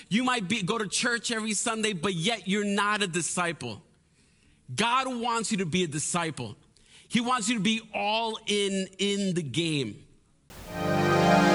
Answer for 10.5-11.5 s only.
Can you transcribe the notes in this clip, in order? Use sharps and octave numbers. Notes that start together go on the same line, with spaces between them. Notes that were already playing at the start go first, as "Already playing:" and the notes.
G2 D3 F3 D#5 G5
F5 G#5